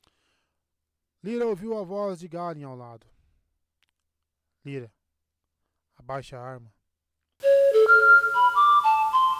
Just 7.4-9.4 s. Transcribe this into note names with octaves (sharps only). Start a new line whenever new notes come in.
C#5
A4
F6
B5
D6
A5
C6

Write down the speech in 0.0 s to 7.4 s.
Lira ouviu a voz de Galen ao lado. Lira, abaixa a arma.